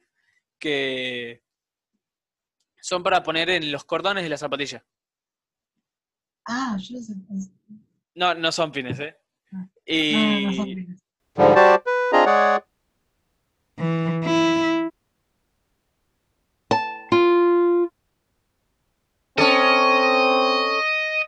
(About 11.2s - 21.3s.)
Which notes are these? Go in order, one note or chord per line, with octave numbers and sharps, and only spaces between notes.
G#2 D3 F3 G3
G3 F#4 G4 C5 D5 A5
B4
C4 D4 F4 G#4 D#5 A#5
G#3 G#4 C#5 D5 F#5
E3
E4
A5
F4
C4 C#4 A4 D#5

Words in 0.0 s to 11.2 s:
que son para poner en los cordones de la zapatilla. Ah, yo no sé. No, no son pines, ¿eh? Ah. Y, No, no son pines.